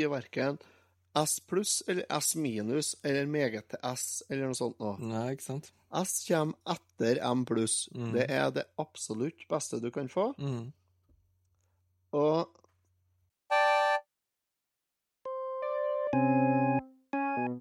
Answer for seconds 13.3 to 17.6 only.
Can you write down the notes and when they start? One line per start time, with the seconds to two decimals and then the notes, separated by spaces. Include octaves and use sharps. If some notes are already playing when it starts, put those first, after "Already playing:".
13.51 D5 G5 A5
15.25 C5
15.62 D5
16.13 C3 C4 C#4 G#5
17.13 C#4 G#5
17.37 B2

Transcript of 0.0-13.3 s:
gi verken S pluss eller S minus eller meget til S eller noe sånt noe. Nei, ikke sant? S kommer etter M pluss. Mm. Det er det absolutt beste du kan få. Mm. Og